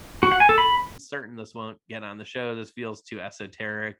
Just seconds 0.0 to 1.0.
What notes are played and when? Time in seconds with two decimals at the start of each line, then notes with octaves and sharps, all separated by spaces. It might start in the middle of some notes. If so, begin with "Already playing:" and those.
0.23 F#4
0.32 F#5
0.40 G#5
0.49 A4
0.58 B5